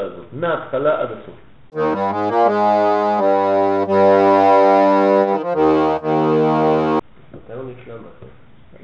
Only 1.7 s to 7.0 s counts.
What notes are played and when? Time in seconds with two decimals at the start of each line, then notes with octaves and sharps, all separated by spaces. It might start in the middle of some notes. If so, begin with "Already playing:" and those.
1.74 D#2 D#3
1.92 G2 G3
2.10 G#2 G#3
2.28 A#2 A#3
2.45 G#2 G#3
3.17 G2 G3
3.87 G2 G3
5.30 D#3
5.41 F3
5.53 D#2 D#3
6.00 D#2 D#3